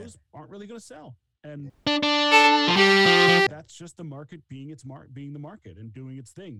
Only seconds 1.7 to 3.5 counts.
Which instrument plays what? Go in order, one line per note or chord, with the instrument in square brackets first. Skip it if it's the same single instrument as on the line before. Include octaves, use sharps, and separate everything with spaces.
[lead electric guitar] D4
D4
[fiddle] A4
[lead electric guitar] F3
[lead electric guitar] G3 [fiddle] G4
[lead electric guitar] F3
F3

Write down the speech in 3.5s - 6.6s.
that's just the market being its mark, being the market and doing its thing.